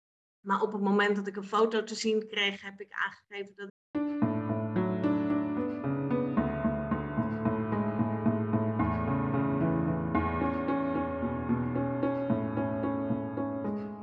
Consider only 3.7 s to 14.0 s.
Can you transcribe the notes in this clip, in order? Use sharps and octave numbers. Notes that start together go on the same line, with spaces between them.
D4
A2
A2
F#3
D4
D4
B3
C#3
B3
D2
D2
D2
A2
A2
G#3
A2
A2
A2
E2
C#3
C#3
E3
E3
E2
C#4
C#4
C#4
B2
B2
C#4
C#4
A2
C#4
C#4
A2
C#4
G#3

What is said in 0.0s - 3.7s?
Maar op het moment dat ik een foto te zien kreeg, heb ik aangegeven dat